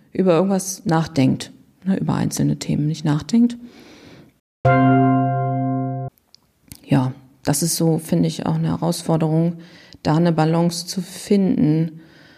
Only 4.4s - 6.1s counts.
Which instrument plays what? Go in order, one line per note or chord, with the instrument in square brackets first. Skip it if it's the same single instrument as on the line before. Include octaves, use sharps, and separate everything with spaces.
[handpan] C3 C5 F5